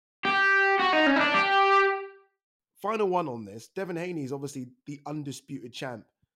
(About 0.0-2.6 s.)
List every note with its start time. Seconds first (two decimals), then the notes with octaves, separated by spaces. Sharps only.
0.25 G4
0.80 F#4
0.93 D#4
1.07 C#4
1.16 D#4
1.20 D4
1.34 G4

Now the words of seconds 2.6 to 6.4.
Final one on this: Devin Haney is obviously the undisputed champ